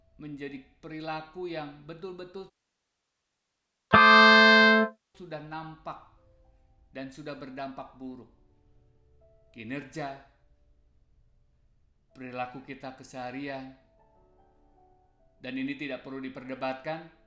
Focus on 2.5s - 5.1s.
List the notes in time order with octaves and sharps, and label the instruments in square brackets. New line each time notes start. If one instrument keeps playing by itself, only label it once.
[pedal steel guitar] A3 D6 D#6 [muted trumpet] C5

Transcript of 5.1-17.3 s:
sudah nampak dan sudah berdampak buruk. Kinerja, perilaku kita keseharian, dan ini tidak perlu diperdebatkan